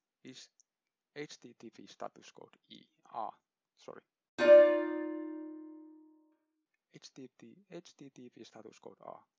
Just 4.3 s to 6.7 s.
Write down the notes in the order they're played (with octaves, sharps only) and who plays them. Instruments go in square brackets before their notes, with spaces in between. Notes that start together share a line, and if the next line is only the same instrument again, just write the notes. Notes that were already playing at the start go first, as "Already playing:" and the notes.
[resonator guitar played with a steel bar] D#4 F4 D5